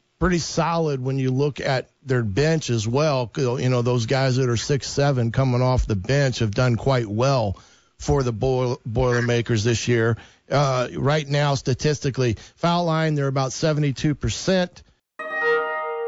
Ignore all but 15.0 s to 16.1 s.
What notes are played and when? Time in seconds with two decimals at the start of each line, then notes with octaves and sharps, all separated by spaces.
15.19 D#5
15.30 G4
15.41 A#4
15.52 F5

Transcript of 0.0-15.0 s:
pretty solid when you look at their bench as well. You know, those guys that are six seven coming off the bench have done quite well for the Boil- Boilermakers this year. Uh, right now, statistically, foul line they're about 72 percent.